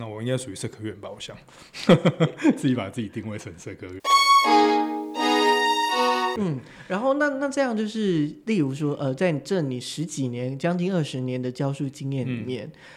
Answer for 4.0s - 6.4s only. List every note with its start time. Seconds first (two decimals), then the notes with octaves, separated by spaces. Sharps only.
4.08 C#6
4.44 A#3 D#4 G#4
5.18 B3 D#4 G#4 A#5
5.92 B3 F#4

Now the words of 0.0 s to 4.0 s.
那我应该属于社科院吧，我想自己把自己定位成社科院。